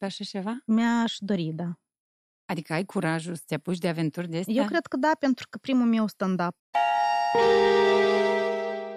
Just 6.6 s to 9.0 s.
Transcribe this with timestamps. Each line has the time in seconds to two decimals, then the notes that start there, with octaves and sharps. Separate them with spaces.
6.75 F5 G#5 A#5
7.35 G#3 G4 A#4
7.83 E5